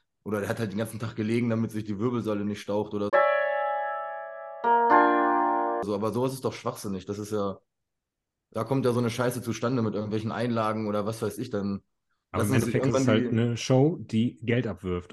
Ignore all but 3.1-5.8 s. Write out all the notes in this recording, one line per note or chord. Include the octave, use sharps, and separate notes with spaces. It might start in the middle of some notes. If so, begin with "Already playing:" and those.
C#5 D5 E5 G#5
A#3
D4 F4 G5 G#5